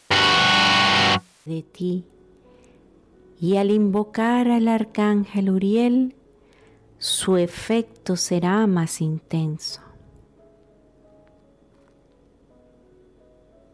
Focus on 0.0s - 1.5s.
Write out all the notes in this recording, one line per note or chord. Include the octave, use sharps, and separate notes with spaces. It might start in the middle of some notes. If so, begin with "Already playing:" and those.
G2 F#4